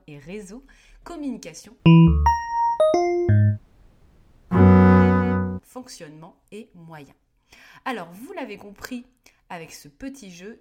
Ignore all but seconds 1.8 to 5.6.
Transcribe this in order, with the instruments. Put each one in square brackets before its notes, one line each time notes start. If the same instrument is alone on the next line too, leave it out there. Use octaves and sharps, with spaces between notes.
[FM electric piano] E3
D2
A#5
D#5
F4
G#2
[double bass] F#2 B3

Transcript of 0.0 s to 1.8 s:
et réseau, communication,